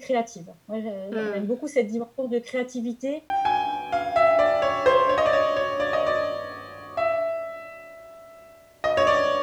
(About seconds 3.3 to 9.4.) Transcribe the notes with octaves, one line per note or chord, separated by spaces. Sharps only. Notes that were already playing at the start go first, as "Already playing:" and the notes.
Already playing: G5
G#5
F5
E5
D5
C#5
C5
C#5
D#5
D5
C#5
C#5
D5
D#5
D5
E5
D#5
C#5
D5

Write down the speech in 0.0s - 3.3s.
créatives. Moi, j'aime hmm. beaucoup cette dimension de créativité